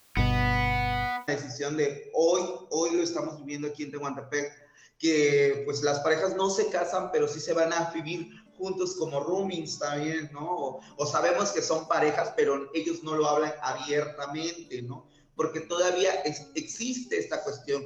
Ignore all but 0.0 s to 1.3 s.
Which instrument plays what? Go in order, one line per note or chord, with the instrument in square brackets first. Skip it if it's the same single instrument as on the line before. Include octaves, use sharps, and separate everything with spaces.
[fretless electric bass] G1 B2 [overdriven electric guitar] B3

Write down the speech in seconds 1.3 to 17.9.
decisión de hoy, hoy lo estamos viviendo aquí en Tehuantepec, que pues las parejas no se casan, pero sí se van a vivir juntos como roomings también, ¿no? O, sabemos que son parejas, pero ellos no lo hablan abiertamente, ¿no? Porque todavía existe esta cuestión